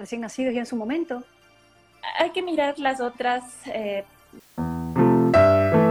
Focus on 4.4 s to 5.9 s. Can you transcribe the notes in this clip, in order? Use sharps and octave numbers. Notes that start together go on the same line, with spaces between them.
E2
C3 F3 A3
G2 E5
E3 A3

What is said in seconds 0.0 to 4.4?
recién nacidos ya en su momento? Hay que mirar las otras eh,